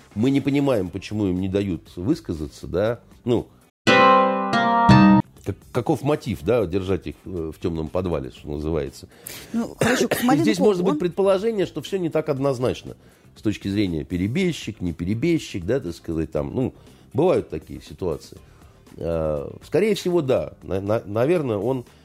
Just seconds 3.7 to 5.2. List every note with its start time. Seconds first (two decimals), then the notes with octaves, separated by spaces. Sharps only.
3.87 G3 C4 B4
4.53 A#3
4.89 C3 G3 D#4 A5